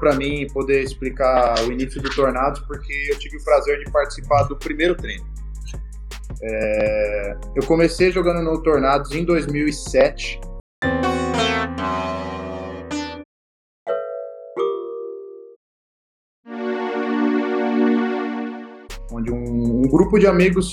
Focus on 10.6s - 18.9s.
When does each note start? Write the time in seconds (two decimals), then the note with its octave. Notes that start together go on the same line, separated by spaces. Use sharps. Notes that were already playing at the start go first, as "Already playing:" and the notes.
10.82 E2 C4 A6
11.03 F#4
11.34 A3 A#3
11.78 F#2
12.91 D4
13.87 A4 B4 C#5 E5 F5
14.57 F4 G4 G#4 A#4 D6 D#6
16.44 A#3 D4 F#4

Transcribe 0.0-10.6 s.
para mim poder explicar o início do Tornados, porque eu tive o prazer de participar do primeiro treino. É, eu comecei jogando no Tornados em 2007,